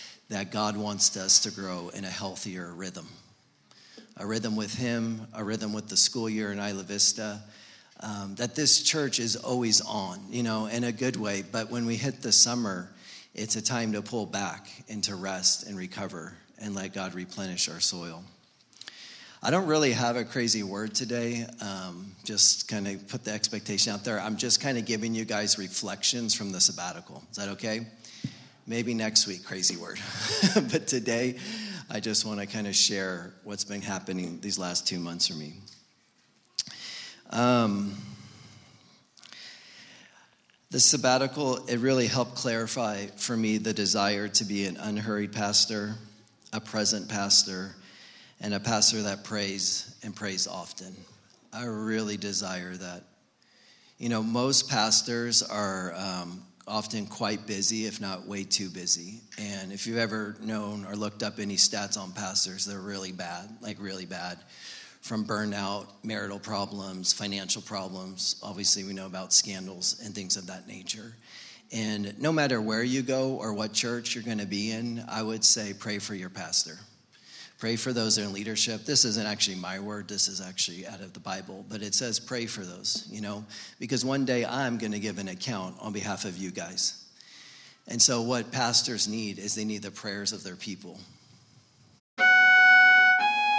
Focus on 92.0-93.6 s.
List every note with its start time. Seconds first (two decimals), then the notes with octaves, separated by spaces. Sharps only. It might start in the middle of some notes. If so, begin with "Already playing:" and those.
92.18 F#5
93.20 G#5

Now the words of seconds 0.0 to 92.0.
that God wants us to grow in a healthier rhythm. A rhythm with Him, a rhythm with the school year in Isla Vista. Um, that this church is always on, you know, in a good way. But when we hit the summer, it's a time to pull back and to rest and recover and let God replenish our soil. I don't really have a crazy word today. Um, just kind of put the expectation out there. I'm just kind of giving you guys reflections from the sabbatical. Is that okay? Maybe next week, crazy word. but today, I just want to kind of share what's been happening these last two months for me. Um, the sabbatical, it really helped clarify for me the desire to be an unhurried pastor, a present pastor, and a pastor that prays and prays often. I really desire that. You know, most pastors are um, often quite busy, if not way too busy. And if you've ever known or looked up any stats on pastors, they're really bad, like really bad. From burnout, marital problems, financial problems. Obviously, we know about scandals and things of that nature. And no matter where you go or what church you're going to be in, I would say pray for your pastor. Pray for those in leadership. This isn't actually my word, this is actually out of the Bible, but it says pray for those, you know, because one day I'm going to give an account on behalf of you guys. And so, what pastors need is they need the prayers of their people.